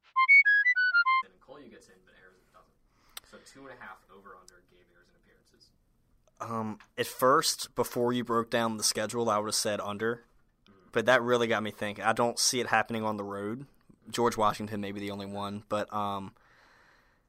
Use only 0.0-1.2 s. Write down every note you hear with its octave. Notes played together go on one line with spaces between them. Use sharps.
C6
C#7
G#6
B6
F#6
F6
C6